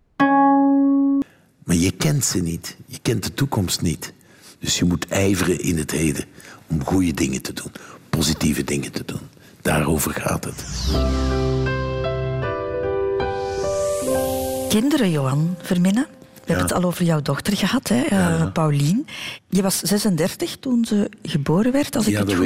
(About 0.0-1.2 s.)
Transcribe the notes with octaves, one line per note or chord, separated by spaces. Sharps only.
C#4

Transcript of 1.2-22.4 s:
Maar je kent ze niet. Je kent de toekomst niet. Dus je moet ijveren in het heden om goede dingen te doen, positieve dingen te doen. Daarover gaat het. Kinderen, Johan Verminnen. We hebben het al over jouw dochter gehad, hè, eh, Paulien. Je was 36 toen ze geboren werd, als ik Ja, het dat goed...